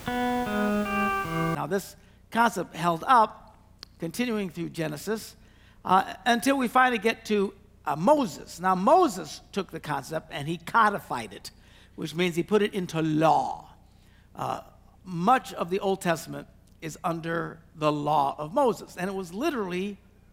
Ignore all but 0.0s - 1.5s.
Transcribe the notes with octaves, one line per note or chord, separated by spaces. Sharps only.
B3
G#3
G4
E3